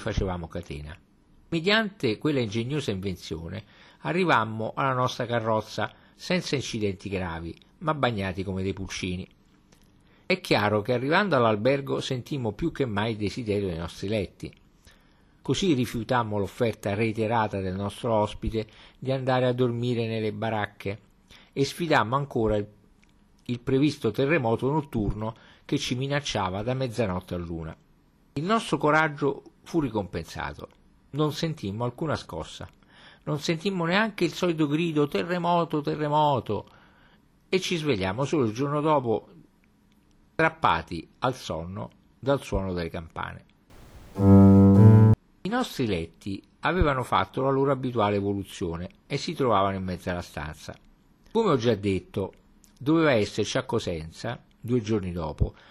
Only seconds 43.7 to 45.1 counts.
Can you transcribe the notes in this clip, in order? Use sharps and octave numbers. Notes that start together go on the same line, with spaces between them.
G2
A2